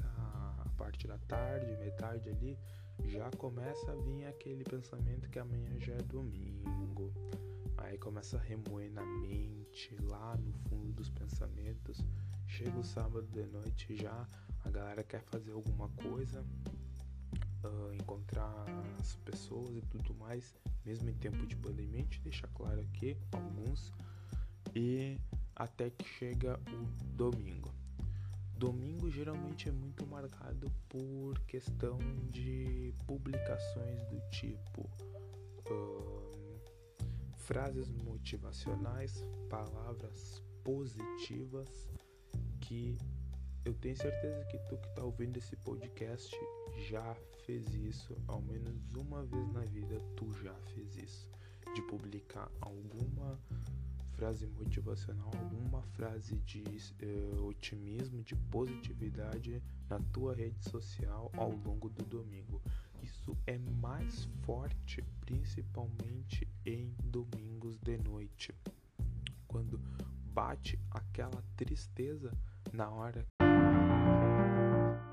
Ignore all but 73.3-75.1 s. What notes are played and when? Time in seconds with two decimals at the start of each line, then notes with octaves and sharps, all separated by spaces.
73.40 G1 D4 F4
73.57 F2
73.73 F2
73.90 A#1
74.06 A#1
74.22 A#2
74.38 G3
74.56 A#2
74.72 A#1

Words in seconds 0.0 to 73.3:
a parte da tarde, metade ali, já começa a vir aquele pensamento que amanhã já é domingo. Aí começa a remoer na mente, lá no fundo dos pensamentos. Chega o sábado de noite já, a galera quer fazer alguma coisa, uh, encontrar as pessoas e tudo mais, mesmo em tempo de pandemia, a gente deixa claro aqui alguns, e até que chega o domingo. Domingo geralmente é muito marcado por questão de publicações do tipo uh, frases motivacionais, palavras positivas que eu tenho certeza que tu que está ouvindo esse podcast já fez isso, ao menos uma vez na vida tu já fez isso, de publicar alguma frase motivacional, alguma frase de uh, otimismo, de positividade na tua rede social ao longo do domingo. Isso é mais forte, principalmente em domingos de noite, quando bate aquela tristeza na hora